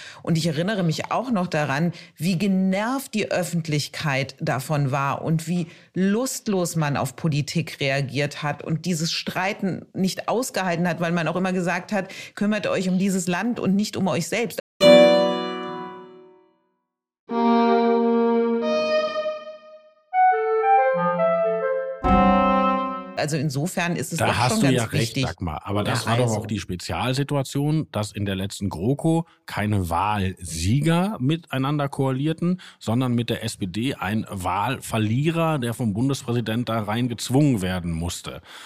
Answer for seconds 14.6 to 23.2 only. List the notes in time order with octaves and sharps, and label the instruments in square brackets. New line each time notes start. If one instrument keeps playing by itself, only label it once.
[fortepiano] F#3 B3 E4 [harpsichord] D5
[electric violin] A#3 G4
A#3
D#5
[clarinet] F#5
A4
G5
C5
F3
E5
A4
C5
[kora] F#3 [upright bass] G3 D4 [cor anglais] C4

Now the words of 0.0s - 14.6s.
Und ich erinnere mich auch noch daran, wie genervt die Öffentlichkeit davon war und wie lustlos man auf Politik reagiert hat und dieses Streiten nicht ausgehalten mitzuentscheiden hat, weil man auch immer gesagt hat, kümmert euch um dieses Land und nicht um euch selbst.